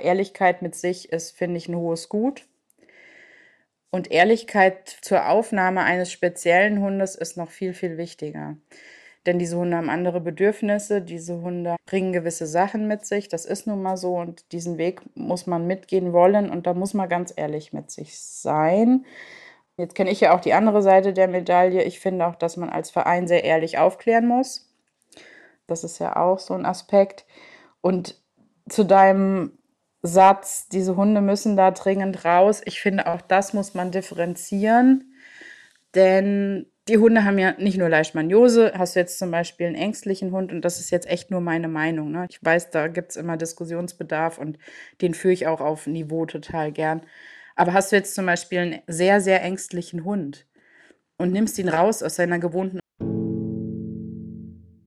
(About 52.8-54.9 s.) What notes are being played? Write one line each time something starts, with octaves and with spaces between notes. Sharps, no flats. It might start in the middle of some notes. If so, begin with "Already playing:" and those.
F2 A2 C#3